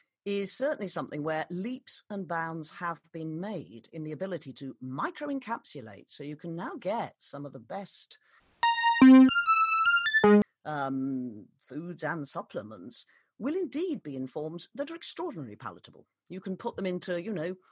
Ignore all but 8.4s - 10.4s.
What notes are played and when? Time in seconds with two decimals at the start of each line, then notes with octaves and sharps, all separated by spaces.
8.63 A#5
9.02 C4
9.29 F6
9.46 E6
9.86 F6
10.06 A6
10.24 G#3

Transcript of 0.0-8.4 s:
is certainly something where leaps and bounds have been made in the ability to microencapsulate. So, you can now get some of the best